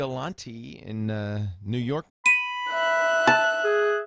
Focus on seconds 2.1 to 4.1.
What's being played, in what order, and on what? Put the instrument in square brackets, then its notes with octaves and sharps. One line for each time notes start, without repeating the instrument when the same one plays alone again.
[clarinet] B5 [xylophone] D#7
[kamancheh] E5 F#6
[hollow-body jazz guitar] A5
[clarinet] G#4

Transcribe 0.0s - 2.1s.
Galanti in uh, New York,